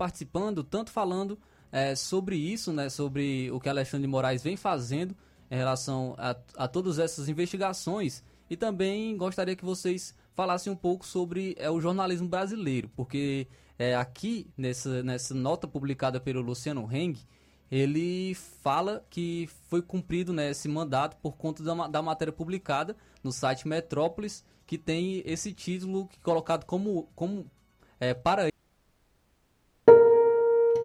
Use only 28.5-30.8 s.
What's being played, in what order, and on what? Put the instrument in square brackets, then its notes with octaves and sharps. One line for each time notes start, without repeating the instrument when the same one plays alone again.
[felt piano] A#4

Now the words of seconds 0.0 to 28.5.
participando, tanto falando é, sobre isso, né, sobre o que Alexandre de Moraes vem fazendo em relação a, a todas essas investigações, e também gostaria que vocês falassem um pouco sobre é, o jornalismo brasileiro, porque é, aqui nessa, nessa nota publicada pelo Luciano Heng, ele fala que foi cumprido né, esse mandato por conta da, da matéria publicada no site Metrópolis, que tem esse título colocado como, como é, para